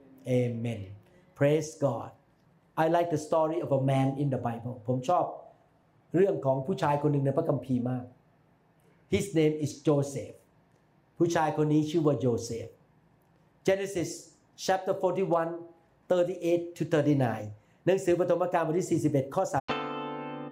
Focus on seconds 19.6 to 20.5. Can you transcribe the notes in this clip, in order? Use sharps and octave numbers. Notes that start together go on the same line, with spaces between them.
D3 B3 C4 F4 A4